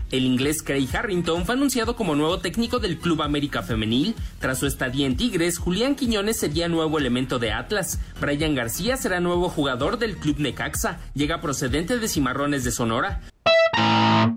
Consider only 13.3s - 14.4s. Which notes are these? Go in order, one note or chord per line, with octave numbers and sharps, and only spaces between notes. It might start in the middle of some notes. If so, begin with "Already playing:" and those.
E5
A2 A#5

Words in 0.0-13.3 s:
El inglés Craig Harrington fue anunciado como nuevo técnico del Club América Femenil. Tras su estadía en Tigres, Julián Quiñones sería nuevo elemento de Atlas. Brian García será nuevo jugador del Club Necaxa. Llega procedente de Cimarrones de Sonora.